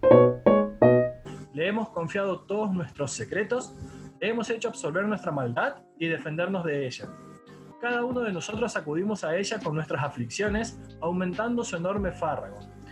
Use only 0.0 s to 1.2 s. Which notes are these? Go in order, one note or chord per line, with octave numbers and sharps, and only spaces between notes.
C5
B2 C#5
G#3 C#5
B2 D#5